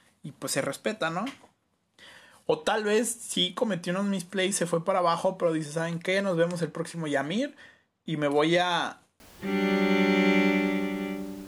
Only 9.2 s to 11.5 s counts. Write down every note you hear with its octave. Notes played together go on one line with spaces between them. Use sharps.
F#3 G3 D4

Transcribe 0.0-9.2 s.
Y pues se respeta, ¿no? O tal vez sí cometió unos misplays, se fue para abajo, pero dice, ¿saben qué? Nos vemos el próximo Yamir. Y me voy a